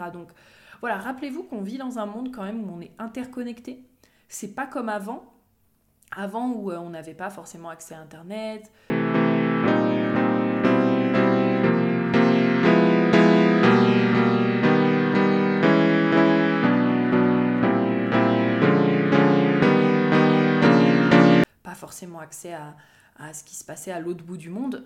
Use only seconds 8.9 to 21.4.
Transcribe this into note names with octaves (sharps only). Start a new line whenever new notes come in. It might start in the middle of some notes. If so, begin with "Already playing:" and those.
Already playing: C3 E3 A3
C3 E3 A3
A#2 G3 C4 D#4
A#2 G3 C4 D#4
B2 G3 C4 E4
B2 G3 C4 E4
C3 F3 A#3
C3 F3 A#3
F3 G#3 B3 E4
F3 G#3 B3 E4
B2 G3 A#3
B2 G3 A#3
D#3 G3 B3
D#3 G3 B3
E3 G#3 C#4 E4
E3 G#3 C#4 E4
B2 F#3 B3 D4
B2 F#3 B3 D4
A#2 G3 C4 E4
A#2 G3 C4 E4
D3 F3 G#3 C#4
D3 F3 G#3 C#4
D#3 G3 B3
D#3 G3 B3
C#3 F3 A#3 D4
C#3 F3 A#3 D4